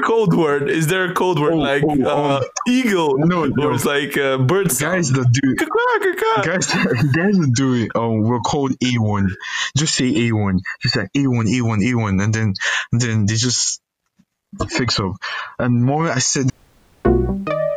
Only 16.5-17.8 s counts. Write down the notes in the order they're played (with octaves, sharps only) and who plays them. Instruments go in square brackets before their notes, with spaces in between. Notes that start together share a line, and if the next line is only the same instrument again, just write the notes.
[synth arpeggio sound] B1 B2 F#4 [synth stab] G3 A3 F4
[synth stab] G3
[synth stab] D#3 [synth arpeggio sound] D5 D#5